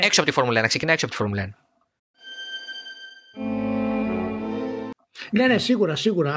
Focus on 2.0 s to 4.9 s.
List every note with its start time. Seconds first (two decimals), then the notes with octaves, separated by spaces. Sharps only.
2.21 G6
3.37 G#1 A3 C4 C#4
4.05 F#2
4.38 A2 C4 A4 A#4